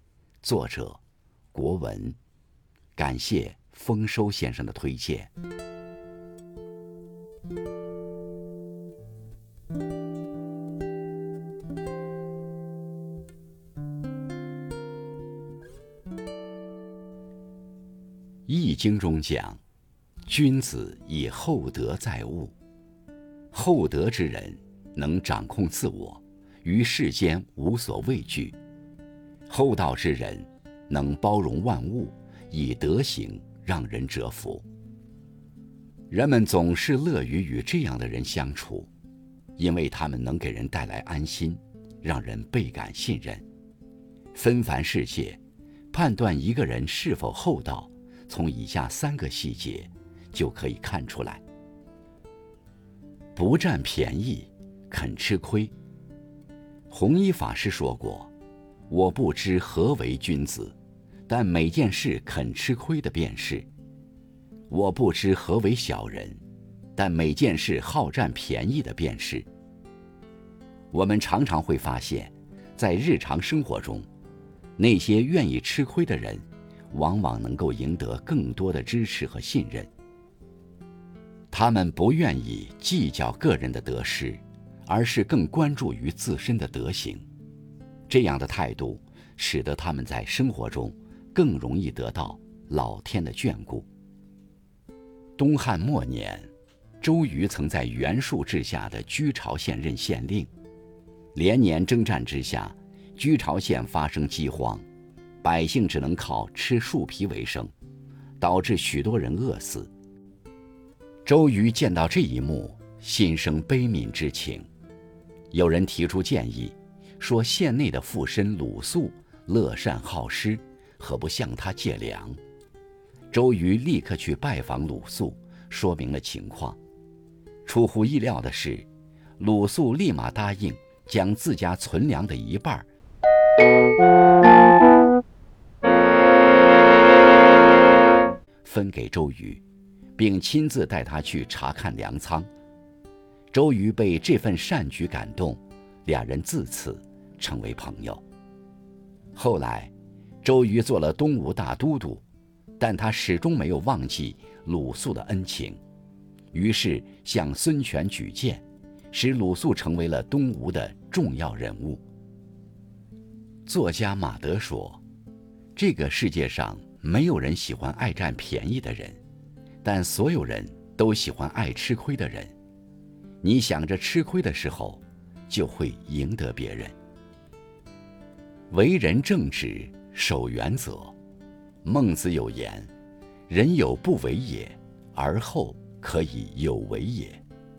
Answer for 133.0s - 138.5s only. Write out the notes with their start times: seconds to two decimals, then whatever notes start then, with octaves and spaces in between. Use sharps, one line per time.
133.24 D#5 F#5
133.58 B2 A4 C#7
133.99 F3 F#5
134.43 A#3 G#5 A5 A6
134.80 B3 E4
135.84 F2 F3 A#3 C4 C#5